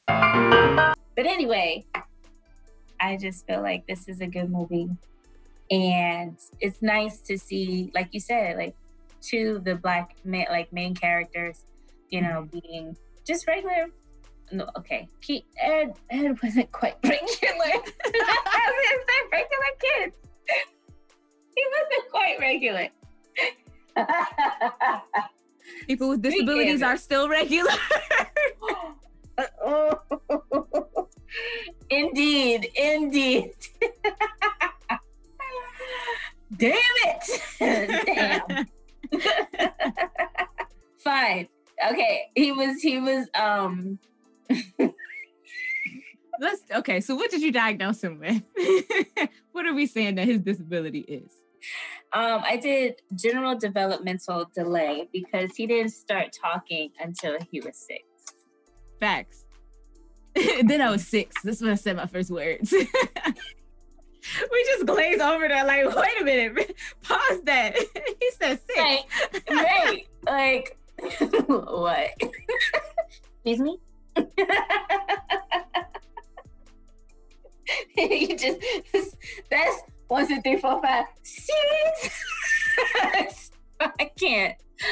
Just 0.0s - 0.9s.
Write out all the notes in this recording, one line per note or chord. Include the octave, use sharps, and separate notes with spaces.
A1 A2 F5
C6 D6 F6 C7 D7
A#2 G3 A#3
E1 A#4 D6 G6 F7 F#7
C#3
D#5 A#5 F#6 G6